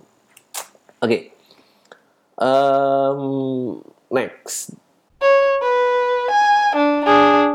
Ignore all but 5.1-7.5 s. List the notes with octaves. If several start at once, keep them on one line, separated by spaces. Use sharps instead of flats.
C#5
B4
G#5
D4
D4 G#4